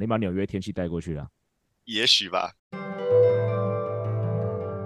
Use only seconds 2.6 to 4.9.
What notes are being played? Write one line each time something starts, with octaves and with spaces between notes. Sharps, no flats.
G3 C5
G3
B4
A2
C5
A2
G3 D5
G3
A2
A2
E3
G2
G3